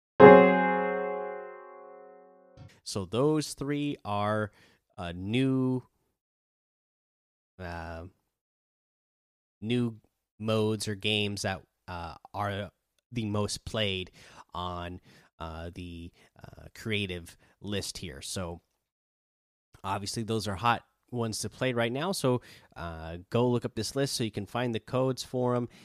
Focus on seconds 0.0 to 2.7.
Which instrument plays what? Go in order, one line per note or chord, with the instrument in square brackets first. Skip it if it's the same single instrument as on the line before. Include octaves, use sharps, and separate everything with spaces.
[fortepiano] F#3 C4 G#4 C5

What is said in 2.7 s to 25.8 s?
So those three are uh, new uh, new modes or games that uh, are the most played on the uh, creative list here. So obviously those are hot ones to play right now. So uh, go look up this list so you can find the codes for them